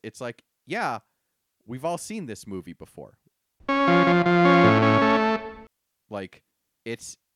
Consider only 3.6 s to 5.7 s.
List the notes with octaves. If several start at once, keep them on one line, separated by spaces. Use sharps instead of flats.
C#4
F3
F3
F3
C#4
A2
C#4
A3